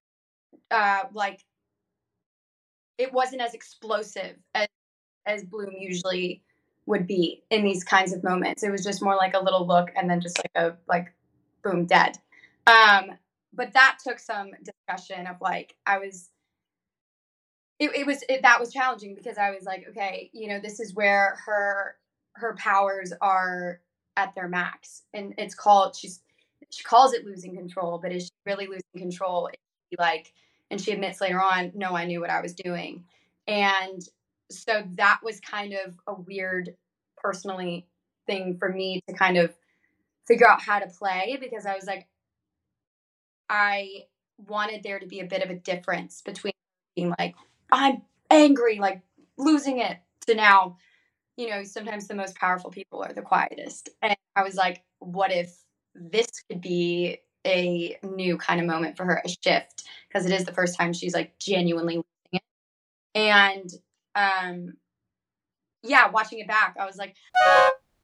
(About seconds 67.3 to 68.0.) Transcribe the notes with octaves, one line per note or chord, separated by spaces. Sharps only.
C5 C#5 D#5 F#5 G#5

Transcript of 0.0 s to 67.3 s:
uh like it wasn't as explosive as as Bloom usually would be in these kinds of moments. It was just more like a little look and then just like a like boom dead. Um, but that took some discussion of like, I was, it, it was, it, that was challenging because I was like, okay, you know, this is where her, her powers are at their max. And it's called, she's, she calls it losing control, but is she really losing control? Like, and she admits later on, no, I knew what I was doing. And so that was kind of a weird personally thing for me to kind of figure out how to play because I was like, I wanted there to be a bit of a difference between being like, I'm angry, like losing it, to now, you know, sometimes the most powerful people are the quietest. And I was like, what if this could be a new kind of moment for her, a shift? Because it is the first time she's like genuinely losing it. And um yeah, watching it back, I was like,